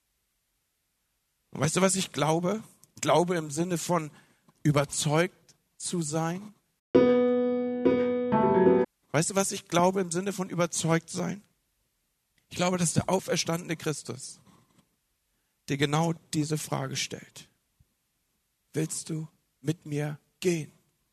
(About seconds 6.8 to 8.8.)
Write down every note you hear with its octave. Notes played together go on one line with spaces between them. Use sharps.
B3
B3
A3
G3
F#3
B3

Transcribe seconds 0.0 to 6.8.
Und weißt du, was ich glaube? Glaube im Sinne von überzeugt zu sein.